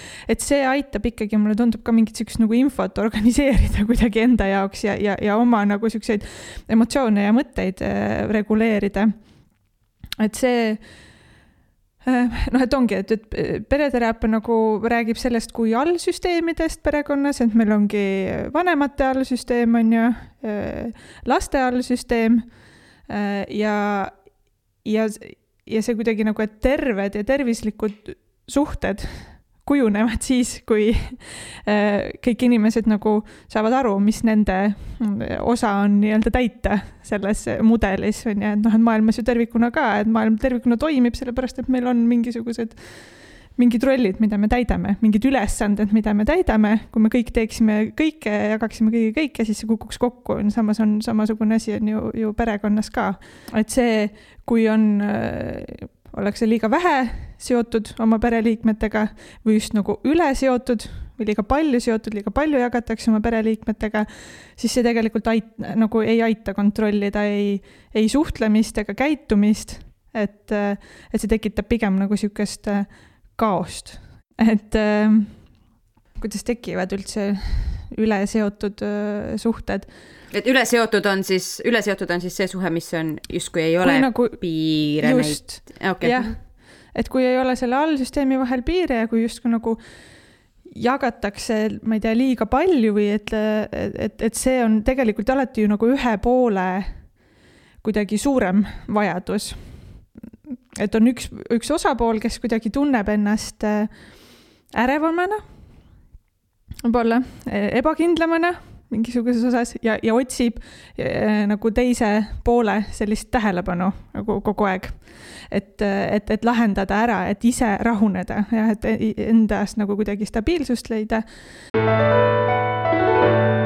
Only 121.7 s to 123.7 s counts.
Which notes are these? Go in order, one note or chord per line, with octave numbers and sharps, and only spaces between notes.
A2 A3 A4
E5
D5
B4
F#5
E5
E4
F#4
A4
B4
A2 A3 D5